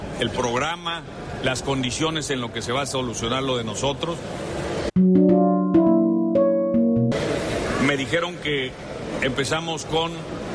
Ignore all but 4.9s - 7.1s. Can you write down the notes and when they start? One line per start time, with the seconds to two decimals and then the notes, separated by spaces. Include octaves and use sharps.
4.96 F#3
5.15 D4
5.29 F4
5.74 E4
5.87 A#3
6.35 C#5
6.74 A#3
6.96 B2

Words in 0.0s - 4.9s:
el programa, las condiciones en lo que se va a solucionar lo de nosotros.